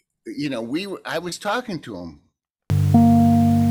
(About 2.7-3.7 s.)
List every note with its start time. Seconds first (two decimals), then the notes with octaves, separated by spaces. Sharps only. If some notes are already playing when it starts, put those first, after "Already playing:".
Already playing: G2 D3
2.94 A#3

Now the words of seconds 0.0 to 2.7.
you know, we were, I was talking to him